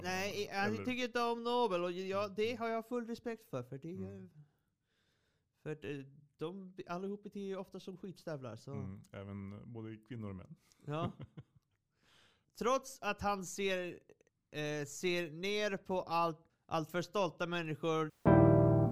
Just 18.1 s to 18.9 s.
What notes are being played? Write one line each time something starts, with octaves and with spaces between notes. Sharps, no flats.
A#1 D#2 G3 E4 G5